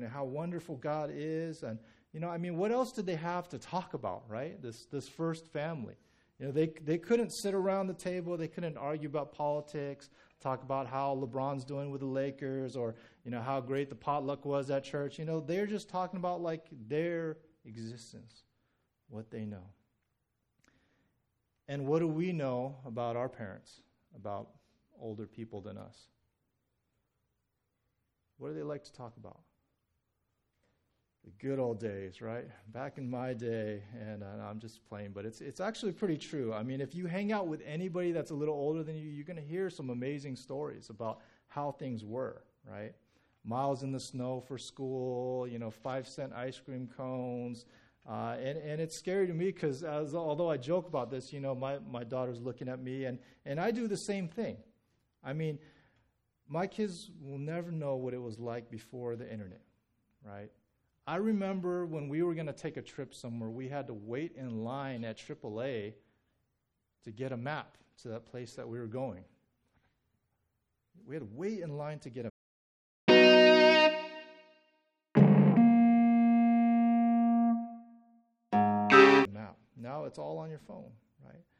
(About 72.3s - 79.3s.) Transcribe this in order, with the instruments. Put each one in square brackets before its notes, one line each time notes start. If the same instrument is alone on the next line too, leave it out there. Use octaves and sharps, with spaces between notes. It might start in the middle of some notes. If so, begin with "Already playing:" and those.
[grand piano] F#3 B3 [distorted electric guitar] D#4
[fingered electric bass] D3 F3 G3 G#3
A#3
[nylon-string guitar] G#2
[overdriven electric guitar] C#3 [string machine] G4 [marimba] D#6 E6 G6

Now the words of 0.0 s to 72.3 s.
how wonderful God is. And, you know, I mean, what else did they have to talk about, right? This, this first family. You know, they, they couldn't sit around the table, they couldn't argue about politics, talk about how LeBron's doing with the Lakers or, you know, how great the potluck was at church. You know, they're just talking about like their existence, what they know. And what do we know about our parents, about older people than us? What do they like to talk about? The good old days, right? Back in my day, and uh, I'm just playing, but it's, it's actually pretty true. I mean, if you hang out with anybody that's a little older than you, you're going to hear some amazing stories about how things were, right? Miles in the snow for school, you know, five cent ice cream cones. Uh, and, and it's scary to me because although I joke about this, you know, my, my daughter's looking at me, and, and I do the same thing. I mean, my kids will never know what it was like before the internet, right? I remember when we were going to take a trip somewhere, we had to wait in line at AAA to get a map to that place that we were going. We had to wait in line to get a